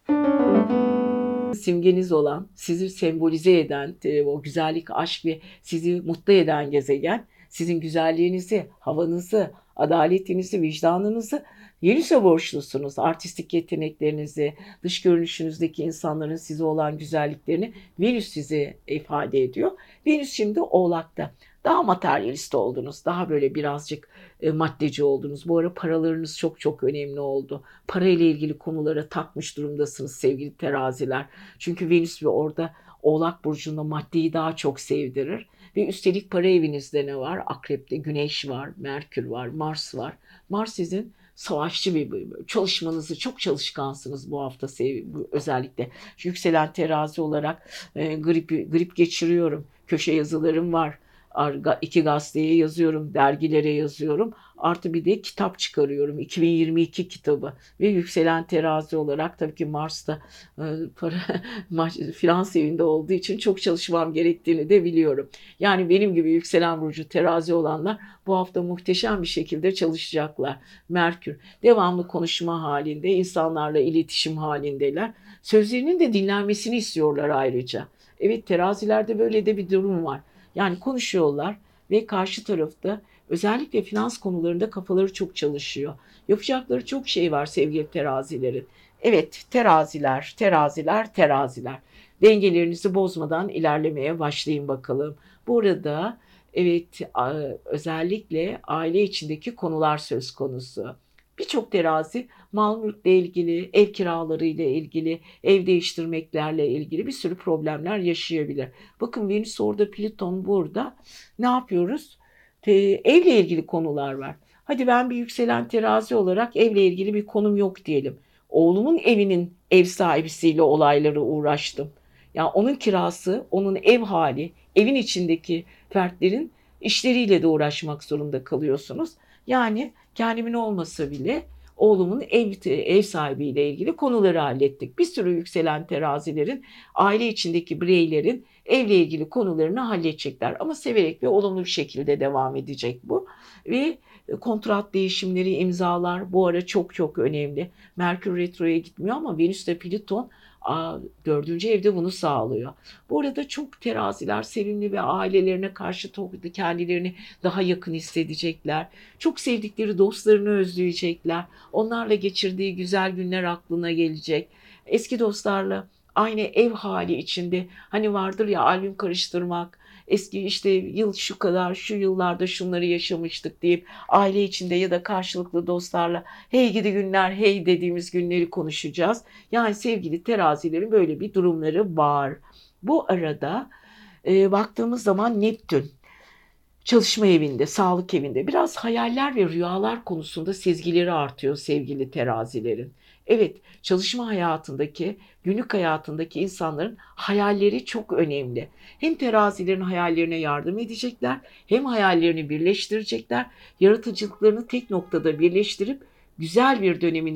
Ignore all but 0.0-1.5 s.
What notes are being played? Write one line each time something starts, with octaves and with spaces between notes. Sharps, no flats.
D4
C#4
B3
G3
A3
B3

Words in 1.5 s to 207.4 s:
simgeniz olan, sizi sembolize eden, e, o güzellik, aşk ve sizi mutlu eden gezegen sizin güzelliğinizi, havanızı, adaletinizi, vicdanınızı Venüs'e borçlusunuz. Artistik yeteneklerinizi, dış görünüşünüzdeki insanların size olan güzelliklerini Venüs size ifade ediyor. Venüs şimdi Oğlak'ta. Daha materyalist oldunuz. Daha böyle birazcık e, maddeci oldunuz. Bu ara paralarınız çok çok önemli oldu. Para ile ilgili konulara takmış durumdasınız sevgili teraziler. Çünkü Venüs ve orada Oğlak Burcu'nda maddeyi daha çok sevdirir. Ve üstelik para evinizde ne var? Akrep'te Güneş var, Merkür var, Mars var. Mars sizin savaşçı bir çalışmanızı çok çalışkansınız bu hafta özellikle. Yükselen terazi olarak e, grip grip geçiriyorum. Köşe yazılarım var iki gazeteye yazıyorum, dergilere yazıyorum. Artı bir de kitap çıkarıyorum. 2022 kitabı ve yükselen terazi olarak tabii ki Mars'ta e, para finans evinde olduğu için çok çalışmam gerektiğini de biliyorum. Yani benim gibi yükselen burcu terazi olanlar bu hafta muhteşem bir şekilde çalışacaklar. Merkür devamlı konuşma halinde, insanlarla iletişim halindeler. Sözlerinin de dinlenmesini istiyorlar ayrıca. Evet terazilerde böyle de bir durum var. Yani konuşuyorlar ve karşı tarafta özellikle finans konularında kafaları çok çalışıyor. Yapacakları çok şey var sevgili terazilerin. Evet teraziler, teraziler, teraziler. Dengelerinizi bozmadan ilerlemeye başlayın bakalım. Burada evet özellikle aile içindeki konular söz konusu. Birçok terazi mal mülkle ilgili, ev kiraları ile ilgili, ev değiştirmeklerle ilgili bir sürü problemler yaşayabilir. Bakın Venüs orada, Plüton burada. Ne yapıyoruz? Ee, evle ilgili konular var. Hadi ben bir yükselen terazi olarak evle ilgili bir konum yok diyelim. Oğlumun evinin ev sahibisiyle olayları uğraştım. Yani onun kirası, onun ev hali, evin içindeki fertlerin işleriyle de uğraşmak zorunda kalıyorsunuz. Yani kendimin olmasa bile oğlumun ev, ev sahibiyle ilgili konuları hallettik. Bir sürü yükselen terazilerin aile içindeki bireylerin evle ilgili konularını halledecekler. Ama severek ve olumlu bir şekilde devam edecek bu. Ve kontrat değişimleri, imzalar bu ara çok çok önemli. Merkür Retro'ya gitmiyor ama Venüs ve Plüton dördüncü evde bunu sağlıyor. Bu arada çok teraziler sevimli ve ailelerine karşı kendilerini daha yakın hissedecekler. Çok sevdikleri dostlarını özleyecekler. Onlarla geçirdiği güzel günler aklına gelecek. Eski dostlarla aynı ev hali içinde hani vardır ya albüm karıştırmak, eski işte yıl şu kadar şu yıllarda şunları yaşamıştık deyip aile içinde ya da karşılıklı dostlarla hey gidi günler hey dediğimiz günleri konuşacağız. Yani sevgili terazilerin böyle bir durumları var. Bu arada e, baktığımız zaman Neptün çalışma evinde, sağlık evinde biraz hayaller ve rüyalar konusunda sezgileri artıyor sevgili terazilerin. Evet, çalışma hayatındaki, günlük hayatındaki insanların hayalleri çok önemli. Hem terazilerin hayallerine yardım edecekler, hem hayallerini birleştirecekler, yaratıcılıklarını tek noktada birleştirip güzel bir dönemin